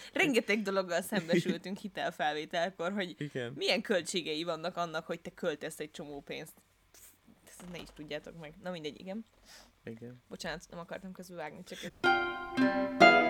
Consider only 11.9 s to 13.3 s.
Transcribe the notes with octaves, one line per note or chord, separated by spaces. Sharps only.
F4 G5
G3 C4
B3 E4 G#4 F5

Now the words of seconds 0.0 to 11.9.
Rengeteg dologgal szembesültünk hitelfelvételkor, hogy Igen. milyen költségei vannak annak, hogy te költesz egy csomó pénzt. Ezt ne is tudjátok meg. Na mindegy, igen. Igen. Bocsánat, nem akartam közülvágni, csak ez...